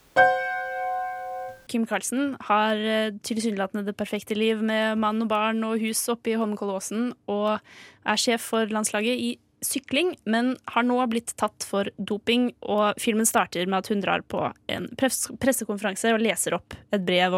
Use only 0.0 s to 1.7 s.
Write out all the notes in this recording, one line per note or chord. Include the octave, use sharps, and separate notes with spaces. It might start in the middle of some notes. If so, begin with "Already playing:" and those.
C5 F#5 G6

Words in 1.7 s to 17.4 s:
Kim Carlsen har eh, tilsynelatende det perfekte liv med mann og barn og hus oppe i Holmenkollåsen og er sjef for landslaget i sykling, men har nå blitt tatt for doping. Og filmen starter med at hun drar på en pressekonferanse og leser opp et brev